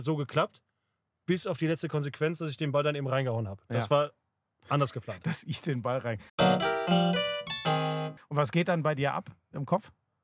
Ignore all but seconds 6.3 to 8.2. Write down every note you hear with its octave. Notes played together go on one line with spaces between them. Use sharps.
B2 D3 F#3 A#3 D#4
E4 G4 A#4
F3 G3
B4 D5
A5 C#6
D#3 C4 G#4